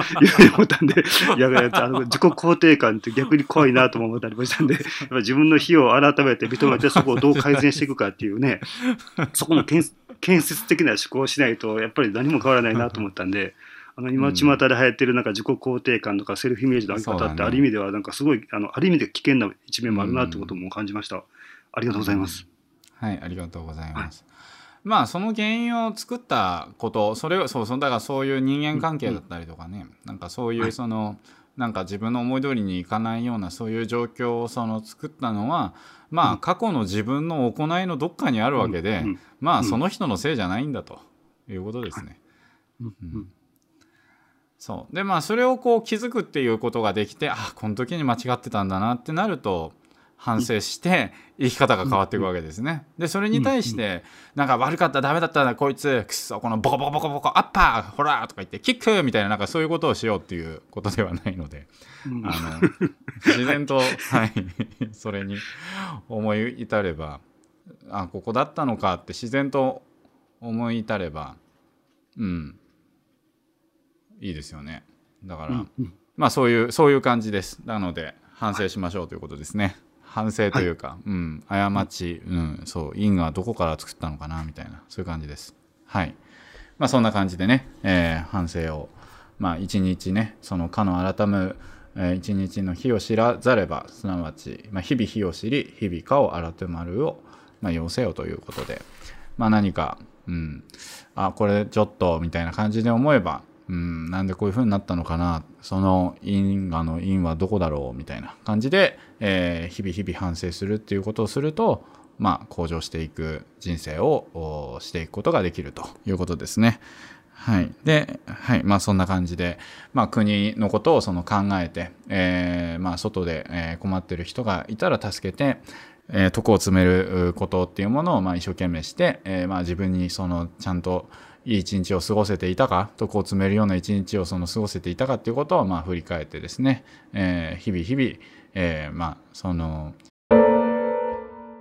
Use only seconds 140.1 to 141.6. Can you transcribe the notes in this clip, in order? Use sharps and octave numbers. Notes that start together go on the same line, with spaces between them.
A#3 A4 B4 C5 D5